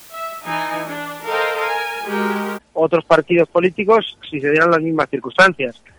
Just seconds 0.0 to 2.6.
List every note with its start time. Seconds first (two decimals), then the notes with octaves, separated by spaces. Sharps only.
0.11 E5
0.45 E3 D#4 G#5
0.88 D4
1.27 A4 A#4 C5 D#5 F5 G5
1.57 A#4 G#5
2.05 G#3 F#4 G4 A#4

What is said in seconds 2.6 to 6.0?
otros partidos políticos si se dieran las mismas circunstancias.